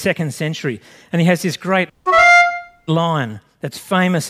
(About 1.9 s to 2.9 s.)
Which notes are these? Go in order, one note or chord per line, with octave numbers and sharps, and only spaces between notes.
F#4
E5
F5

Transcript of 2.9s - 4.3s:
line that's famous